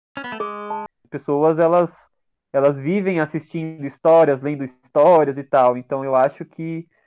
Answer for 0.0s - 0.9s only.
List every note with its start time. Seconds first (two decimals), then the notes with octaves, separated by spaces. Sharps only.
0.17 C#4
0.24 B3
0.32 A3
0.40 G#3 G#4
0.70 A5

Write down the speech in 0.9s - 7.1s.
As pessoas, elas, elas vivem assistindo histórias, lendo histórias e tal, então eu acho que